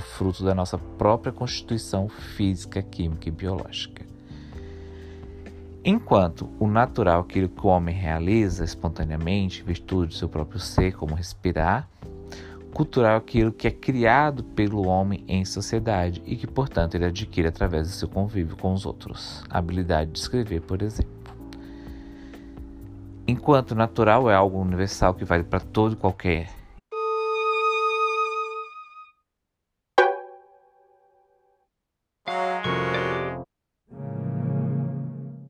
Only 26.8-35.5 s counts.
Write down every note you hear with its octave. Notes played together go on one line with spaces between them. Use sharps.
A4 D#6
F#4 G4 B4 C#5 G5 G#5
F#3 G#3 F5
F1 F3 C#4 F#4 A#4 C#6
G4 D5
A2 C#3 E3 F3 G#3 A#3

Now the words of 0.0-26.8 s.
fruto da nossa própria constituição física, química e biológica. Enquanto o natural, aquilo que o homem realiza espontaneamente, em virtude do seu próprio ser, como respirar, cultural, aquilo que é criado pelo homem em sociedade e que, portanto, ele adquire através do seu convívio com os outros. A habilidade de escrever, por exemplo. Enquanto natural é algo universal que vale para todo e qualquer